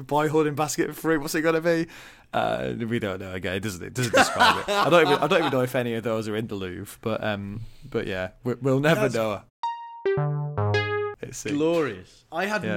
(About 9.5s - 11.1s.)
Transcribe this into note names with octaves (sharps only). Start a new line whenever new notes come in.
A#5
G4
D3
G#2
G#4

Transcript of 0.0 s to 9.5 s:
Boy holding basket of fruit? What's it going to be? Uh, we don't know. Again, it doesn't it doesn't describe it. I don't even I don't even know if any of those are in the Louvre. But um, but yeah, we, we'll never That's know.